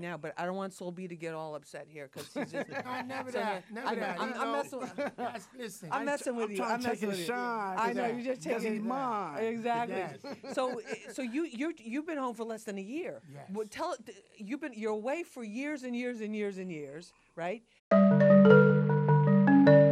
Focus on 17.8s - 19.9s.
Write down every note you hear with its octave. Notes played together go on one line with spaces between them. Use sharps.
G3 E5
D3
D5
G3
A4
D3 B4
D3
D3
D3
G3
C#4
D3 D5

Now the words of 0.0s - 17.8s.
now. But I don't want Soul B to get all upset here because he's just. No, never So, that. Never I- that. I'm- I'm messing with- listen. I'm messing with I'm you. I'm messing with you. shine, I know I- you just taking mine. Exactly. Yes. So so you you you've been home for less than a year. Yes. Well, tell you've been you're away for years and years and years and years, right?